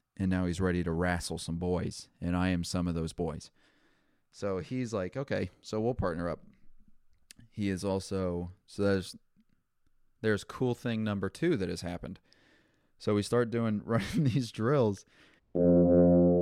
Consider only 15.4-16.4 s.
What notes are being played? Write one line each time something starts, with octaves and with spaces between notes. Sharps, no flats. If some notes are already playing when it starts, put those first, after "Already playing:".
F2
F2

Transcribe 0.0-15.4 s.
and now he's ready to wrestle some boys and I am some of those boys so he's like, okay, so we'll partner up. He is also so there's there's cool thing number two that has happened. So we start doing running these drills,